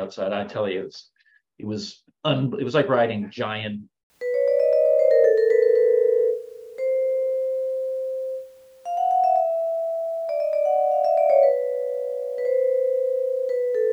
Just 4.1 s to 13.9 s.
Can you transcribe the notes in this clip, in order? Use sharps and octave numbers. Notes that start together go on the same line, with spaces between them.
B4
C#5
D5
D#5
D#5
C#5
C5
A#4
A4
A#4
B4
B4
B4
C5
F5
F#5
F#5
E5
E5
D5
D#5
D5
F#5
F5
E5
D5
C#5
B4
B4
C5
B4
A4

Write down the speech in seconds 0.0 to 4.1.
outside. I tell you, it was it was un- it was like riding giant